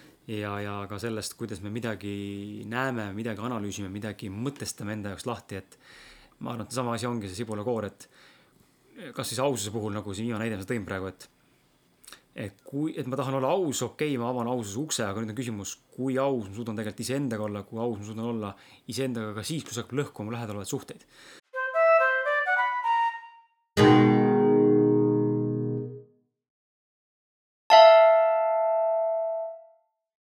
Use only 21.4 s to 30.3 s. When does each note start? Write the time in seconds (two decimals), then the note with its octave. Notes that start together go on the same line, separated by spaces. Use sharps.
21.54 C5
21.73 E5
22.00 C5
22.25 D5
22.46 F#5
22.57 B5
22.83 A#5
23.77 B2 D#3 G#3
27.70 E5 F5 A5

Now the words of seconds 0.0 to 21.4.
ja, ja ka sellest, kuidas me midagi näeme, midagi analüüsime, midagi mõtestame enda jaoks lahti, et ma arvan, et sama asi ongi see sibulakoor, et kas siis aususe puhul, nagu siin viimane näide, ma tõin praegu, et et kui, et ma tahan olla aus, okei okay,, ma avan aususe ukse, aga nüüd on küsimus, kui aus ma suudan tegelikult iseendaga olla, kui aus ma suudan olla iseendaga ka siis, kui see hakkab lõhkuma lähedal olevaid suhteid.